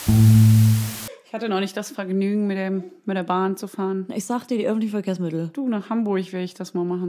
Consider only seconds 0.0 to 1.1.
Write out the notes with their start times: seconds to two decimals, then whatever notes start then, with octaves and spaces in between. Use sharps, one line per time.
0.08 A2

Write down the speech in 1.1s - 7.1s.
Ich hatte noch nicht das Vergnügen, mit, dem, mit der Bahn zu fahren. Ich sag dir, die öffentlichen Verkehrsmittel. Du, nach Hamburg will ich das mal machen.